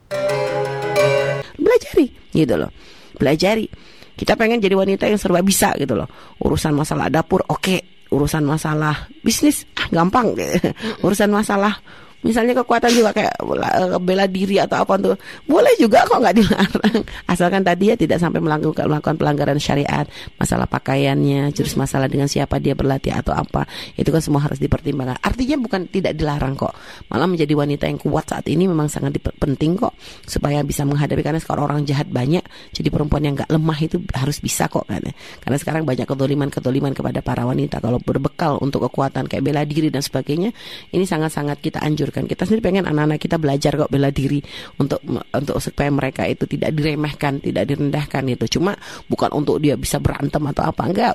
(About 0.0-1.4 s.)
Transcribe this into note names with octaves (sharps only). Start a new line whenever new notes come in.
G3 C4
C#3 C5
E3 G#3
C#3
E3 G#3
D5
C#3 C#5
E3 A3